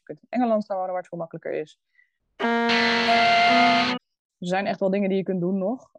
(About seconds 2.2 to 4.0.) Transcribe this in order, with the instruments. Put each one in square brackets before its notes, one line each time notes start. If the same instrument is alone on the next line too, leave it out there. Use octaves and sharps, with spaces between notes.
[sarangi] A#3
[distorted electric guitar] F#3 A3
[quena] F5
[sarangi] B3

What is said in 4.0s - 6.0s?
Er zijn echt wel dingen die je kunt doen nog.